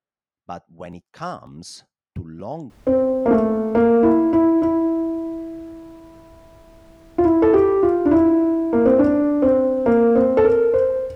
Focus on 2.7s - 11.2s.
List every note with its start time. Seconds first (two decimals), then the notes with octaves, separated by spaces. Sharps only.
2.87 C4
3.26 A#3
3.31 A3
3.75 A#3
4.03 E4
4.33 E4
4.62 E4
7.18 F4
7.25 E4
7.42 A4
7.54 G4
7.83 F4
8.05 D4
8.11 E4
8.73 A#3
8.86 C4
8.99 D4
9.42 C4
9.86 A#3
10.15 C4
10.37 A4
10.45 A#4
10.74 C5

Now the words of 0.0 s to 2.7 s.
But when it comes to long